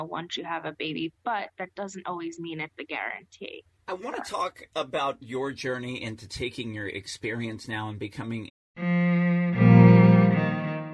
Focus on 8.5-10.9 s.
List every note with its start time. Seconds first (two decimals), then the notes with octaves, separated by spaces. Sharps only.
8.78 F3
9.55 A#2 F3 G3 A#3
10.33 D#3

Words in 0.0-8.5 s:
once you have a baby, but that doesn't always mean it's a guarantee. I want to talk about your journey into taking your experience now and becoming